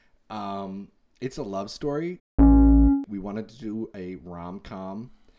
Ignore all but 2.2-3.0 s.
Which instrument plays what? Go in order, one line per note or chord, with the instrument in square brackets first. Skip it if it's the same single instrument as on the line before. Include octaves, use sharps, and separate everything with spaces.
[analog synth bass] A1 [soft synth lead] C#4